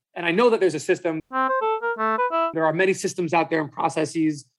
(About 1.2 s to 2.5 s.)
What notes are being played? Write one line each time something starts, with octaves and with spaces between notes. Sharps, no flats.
C4
C5
A4
A#4
A3
B4
E4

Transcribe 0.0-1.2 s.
and I know that there's a system.